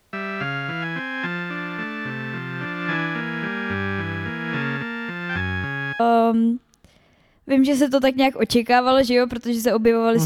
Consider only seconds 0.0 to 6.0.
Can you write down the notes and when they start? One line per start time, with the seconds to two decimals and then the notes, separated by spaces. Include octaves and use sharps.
0.13 G3 E5
0.40 C#3 F5
0.68 E3
0.82 G#5
0.96 C4
1.23 F3 A5
1.50 D4
1.78 A3
2.05 C3
2.34 F3
2.61 D4
2.89 E3 G#5
3.15 A#3
3.43 G3
3.70 G2
3.98 E3
4.25 A#3
4.53 C#3 A5
4.81 A#3
5.08 F3
5.29 G5
5.35 F#2 G#5
5.63 C#3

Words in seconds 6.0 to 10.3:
um, vím, že se to tak nějak očekávalo, že jo, protože se objevovaly Mhm.